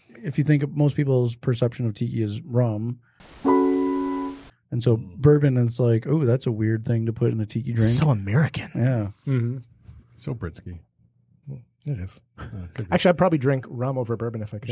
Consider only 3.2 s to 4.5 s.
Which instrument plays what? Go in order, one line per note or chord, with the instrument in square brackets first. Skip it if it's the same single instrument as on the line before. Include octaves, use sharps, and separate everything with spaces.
[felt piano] C#4 F#4 A4 B5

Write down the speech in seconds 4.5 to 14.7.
and so bourbon is like, oh, that's a weird thing to put in a tiki drink. So American. yeah, hmm So Britsky. It is. Uh. Actually, I'd probably drink rum over bourbon if I We could.